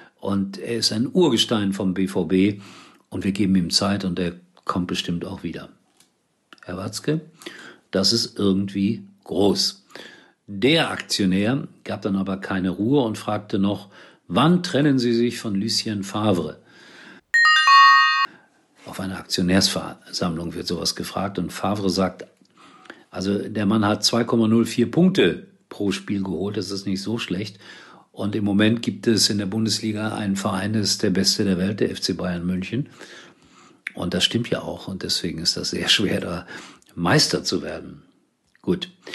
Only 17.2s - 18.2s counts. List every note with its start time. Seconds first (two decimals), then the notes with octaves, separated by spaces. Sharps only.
17.34 A#6
17.45 D#6
17.56 G6
17.67 C#6